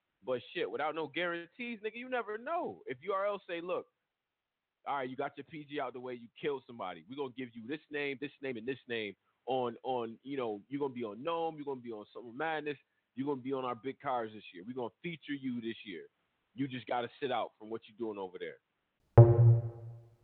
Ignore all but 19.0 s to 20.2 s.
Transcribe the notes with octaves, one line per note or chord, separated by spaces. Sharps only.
A#2